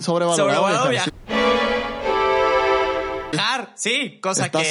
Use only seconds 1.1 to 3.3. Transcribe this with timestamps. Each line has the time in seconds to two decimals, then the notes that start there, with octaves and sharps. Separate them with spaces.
1.29 A3 A#3 C#4 G#4 B4 D5
2.00 E4 G4 A4 C5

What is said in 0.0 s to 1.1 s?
Sobrevalorado viajar, sí.